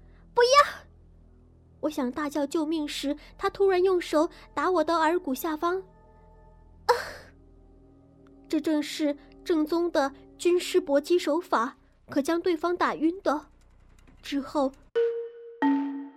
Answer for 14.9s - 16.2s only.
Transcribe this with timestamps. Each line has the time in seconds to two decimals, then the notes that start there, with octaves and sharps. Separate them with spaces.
14.96 A#4
15.62 C#4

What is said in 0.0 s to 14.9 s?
不要！我想大叫救命时，他突然用手打我的耳骨下方。啊！这正是正宗的军师搏击手法，可将对方打晕的。之后